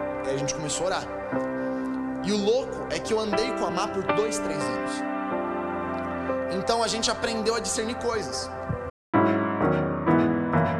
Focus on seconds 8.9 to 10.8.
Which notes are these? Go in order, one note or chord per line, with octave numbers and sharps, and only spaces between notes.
G#2 F#3 C#4 E4
E2 D#3 F#3 C#4
G#2 E3 B3 E4
F#2 E3 A#3 E4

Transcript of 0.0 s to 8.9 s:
Aí a gente começou a orar. E o louco é que eu andei com a Má por dois, três anos. Então a gente aprendeu a discernir coisas.